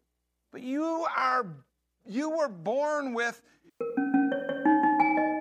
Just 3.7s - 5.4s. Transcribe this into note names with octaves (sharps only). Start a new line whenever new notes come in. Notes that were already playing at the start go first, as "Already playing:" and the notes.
A#4
C#4
C#4
C#5
C#5
D#4
D#4
G#5
D#5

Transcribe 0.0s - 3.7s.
But you are, you were born with,